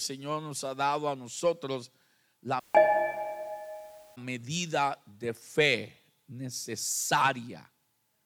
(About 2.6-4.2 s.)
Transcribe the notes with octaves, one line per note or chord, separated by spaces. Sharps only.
D#5 G#5